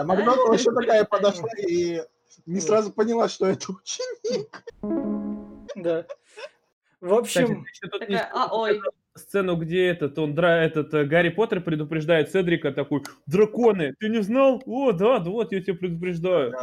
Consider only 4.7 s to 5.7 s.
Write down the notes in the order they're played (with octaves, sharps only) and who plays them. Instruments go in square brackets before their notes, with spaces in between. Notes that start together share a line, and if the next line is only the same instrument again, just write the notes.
[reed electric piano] G#3
E4
C#4
G#3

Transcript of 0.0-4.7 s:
Макдональд еще такая подошла и не Да. сразу поняла, что это ученик.